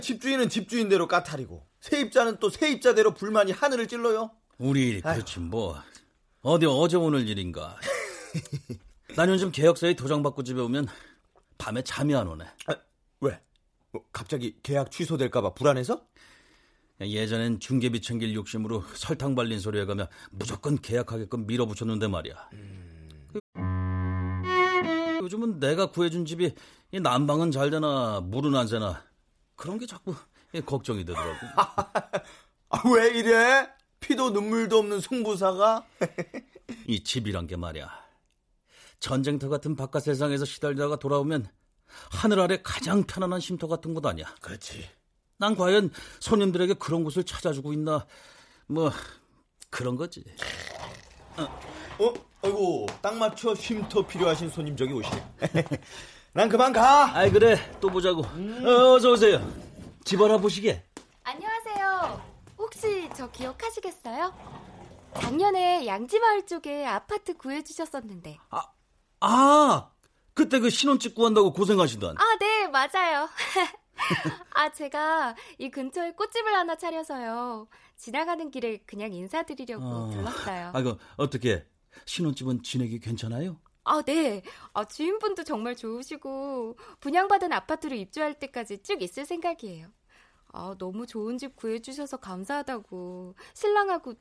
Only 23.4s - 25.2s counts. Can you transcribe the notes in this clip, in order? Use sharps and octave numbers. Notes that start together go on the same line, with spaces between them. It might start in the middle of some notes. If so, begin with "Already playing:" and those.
F#2
F#4
E4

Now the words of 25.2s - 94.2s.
요즘은 내가 구해준 집이 이 난방은 잘 되나 물은 안 새나 그런 게 자꾸 걱정이 되더라고. 아, 왜 이래? 피도 눈물도 없는 승부사가? 이 집이란 게 말이야. 전쟁터 같은 바깥 세상에서 시달리다가 돌아오면 하늘 아래 가장 편안한 쉼터 같은 곳 아니야. 그렇지. 난 과연 손님들에게 그런 곳을 찾아주고 있나 뭐 그런 거지. 어? 아이고, 딱 맞춰 쉼터 필요하신 손님 저기 오시네. 난 그만 가. 아이 그래 또 보자고. 어, 어서 오세요. 집 알아보시게. 안녕하세요. 혹시 저 기억하시겠어요? 작년에 양지마을 쪽에 아파트 구해주셨었는데. 아 그때 그 신혼집 구한다고 고생하시던. 아, 네, 맞아요. 아, 제가 이 근처에 꽃집을 하나 차려서요. 지나가는 길에 그냥 인사드리려고 어. 들렀어요. 아이고, 어떻게, 신혼집은 지내기 괜찮아요? 아, 네. 아, 주인분도 정말 좋으시고, 분양받은 아파트로 입주할 때까지 쭉 있을 생각이에요. 아, 너무 좋은 집 구해주셔서 감사하다고 신랑하고